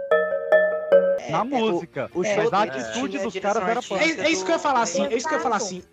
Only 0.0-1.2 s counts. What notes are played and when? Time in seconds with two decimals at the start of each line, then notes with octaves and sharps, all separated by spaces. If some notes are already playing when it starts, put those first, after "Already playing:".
Already playing: C#5
0.11 A#4 D#5
0.31 C#5
0.52 A#4 D#5
0.72 A#4
0.92 A#4 C#5